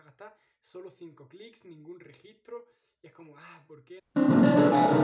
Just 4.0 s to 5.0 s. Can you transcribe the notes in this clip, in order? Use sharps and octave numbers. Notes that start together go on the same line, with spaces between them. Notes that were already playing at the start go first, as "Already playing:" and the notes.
C4 D4
C3 F3 G#3 A#3 C#4
D4 C#5 D5
D4 G#4 A4 B4
E5 F5 G#5
C3 D#4 G#4 A#4